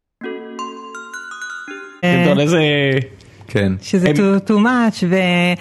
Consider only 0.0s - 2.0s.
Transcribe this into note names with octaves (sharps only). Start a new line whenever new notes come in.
A#3 C#4 F#4 A4
C6
F6
F#6
D#6
F#6
F6
D4 G4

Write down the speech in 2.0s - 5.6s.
גדול, איזה... כן. שזה הם- too, too much